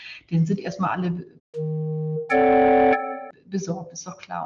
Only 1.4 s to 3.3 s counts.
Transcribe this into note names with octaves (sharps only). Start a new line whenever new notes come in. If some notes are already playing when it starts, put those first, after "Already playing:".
D#3
C4 A4 C#5 D5 F#5 G5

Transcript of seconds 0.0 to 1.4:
denen sind erstmal alle